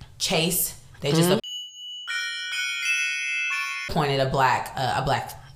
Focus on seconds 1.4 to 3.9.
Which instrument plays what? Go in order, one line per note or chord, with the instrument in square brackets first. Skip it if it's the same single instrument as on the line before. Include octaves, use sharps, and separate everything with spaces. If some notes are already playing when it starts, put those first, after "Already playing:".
[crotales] F#7
F6 F#6 A#6 D7
F#6 C#7 D#7 G7
C7 E7
C#6 A6 D7 E7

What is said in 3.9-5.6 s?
appointed a black uh, a black